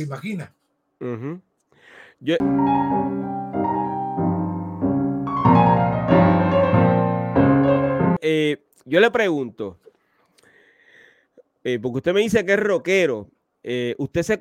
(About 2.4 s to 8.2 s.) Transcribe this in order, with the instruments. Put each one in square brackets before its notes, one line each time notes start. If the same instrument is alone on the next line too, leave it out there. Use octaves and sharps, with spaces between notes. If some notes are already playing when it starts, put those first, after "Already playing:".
Already playing: [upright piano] C#2 C#3 G3 C#4
A#5
G#5
A#5
C3 G3 C#4 G#5
G5
C3 G3 C4 D#4 F5
A#5
G#5
G5
G2 F3 C4 D#4
C#2 C3 G3 C#4
C#6
C6
C2 A#2 F3 C4 A#5
G#5
A#5
F5
D#5
G2 F3 C4 D#4 C#5
C5
C#5
C5
A#2 F3 C4
C#2 C#3 G#3 C#4 C5
C#5
C5
C5
C3 F3 G#3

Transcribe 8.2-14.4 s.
eh, yo le pregunto, eh, porque usted me dice que es rockero, ¿Usted se